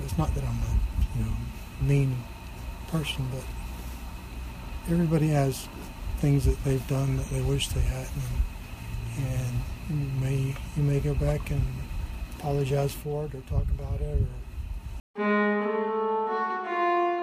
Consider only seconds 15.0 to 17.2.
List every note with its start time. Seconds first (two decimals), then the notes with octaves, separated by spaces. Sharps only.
15.17 G#3
15.62 A3
16.29 F#4
16.65 F4